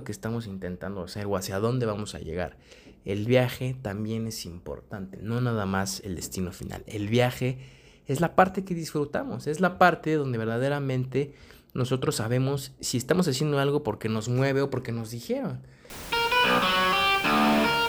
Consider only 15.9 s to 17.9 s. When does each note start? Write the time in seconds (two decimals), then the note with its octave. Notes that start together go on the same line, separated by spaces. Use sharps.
16.13 A#4
16.32 B4
16.44 B1
16.63 F#3
16.93 G4
17.24 D2
17.64 A#4